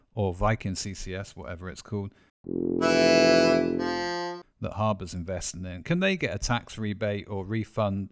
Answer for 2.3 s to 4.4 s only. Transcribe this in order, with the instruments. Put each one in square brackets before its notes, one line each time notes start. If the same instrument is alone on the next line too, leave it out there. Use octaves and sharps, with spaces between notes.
[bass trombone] F1
[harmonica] E3 E4
F3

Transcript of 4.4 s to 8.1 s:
that Harbour's investing in, can they get a tax rebate or refund?